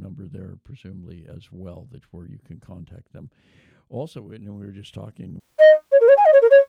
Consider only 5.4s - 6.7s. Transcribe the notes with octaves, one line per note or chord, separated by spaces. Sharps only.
D#5
C#5
A#4
C#5
G#5
D#5
C#5
A#4
C#5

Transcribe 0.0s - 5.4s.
number there, presumably, as well, that's where you can contact them. Also, and we were just talking